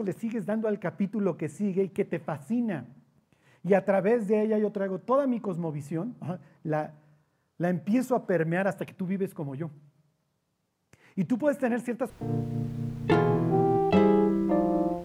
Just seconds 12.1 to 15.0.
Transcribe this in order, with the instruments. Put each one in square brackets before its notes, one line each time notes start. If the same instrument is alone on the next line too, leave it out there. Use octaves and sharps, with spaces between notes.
[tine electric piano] A#2 D3 A#3
[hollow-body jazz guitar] B2 F4 A4 [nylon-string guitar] E3 [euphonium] G#4
[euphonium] G4
[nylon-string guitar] G3 D#5 [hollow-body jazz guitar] E4 C5 E5 [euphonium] G#4
[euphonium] F3 [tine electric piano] D#4 D5